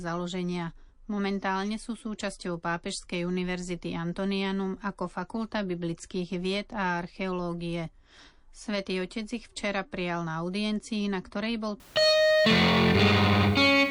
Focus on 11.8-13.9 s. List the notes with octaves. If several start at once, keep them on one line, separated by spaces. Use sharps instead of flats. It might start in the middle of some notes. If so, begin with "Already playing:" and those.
D#5
F2 A3
G2 G#3
C#4